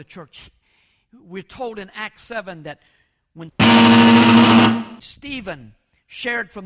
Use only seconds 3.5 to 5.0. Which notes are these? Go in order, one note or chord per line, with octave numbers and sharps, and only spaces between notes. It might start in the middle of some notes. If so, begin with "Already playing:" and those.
A2 A#3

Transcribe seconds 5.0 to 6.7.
Stephen shared from